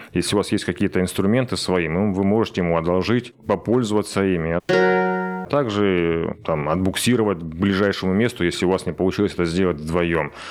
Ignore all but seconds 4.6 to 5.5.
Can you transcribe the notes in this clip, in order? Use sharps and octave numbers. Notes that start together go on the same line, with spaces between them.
F#3 A#4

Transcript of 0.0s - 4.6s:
Если у вас есть какие-то инструменты свои, ну, вы можете ему одолжить, попользоваться ими, а